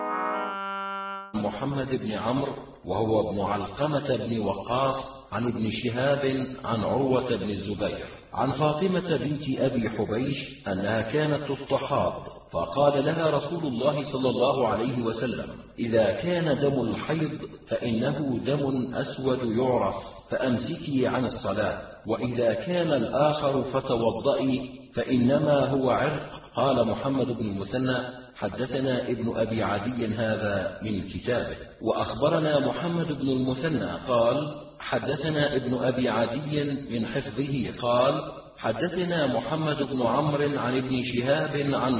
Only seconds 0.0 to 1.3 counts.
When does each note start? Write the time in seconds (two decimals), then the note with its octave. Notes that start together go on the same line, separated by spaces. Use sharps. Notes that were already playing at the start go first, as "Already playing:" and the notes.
Already playing: G#3 B3 D#4
0.09 F#3
0.33 G3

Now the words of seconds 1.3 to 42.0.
محمد بن عمرو وهو ابن علقمة بن وقاص عن ابن شهاب عن عروة بن الزبير. عن فاطمة بنت أبي حبيش أنها كانت تستحاض فقال لها رسول الله صلى الله عليه وسلم إذا كان دم الحيض فإنه دم أسود يعرف فأمسكي عن الصلاة وإذا كان الآخر فتوضئي فإنما هو عرق. قال محمد بن المثنى حدثنا ابن أبي عدي هذا من كتابه. وأخبرنا محمد بن المثنى قال حدثنا ابن أبي عدي من حفظه قال حدثنا محمد بن عمرو عن ابن شهاب عن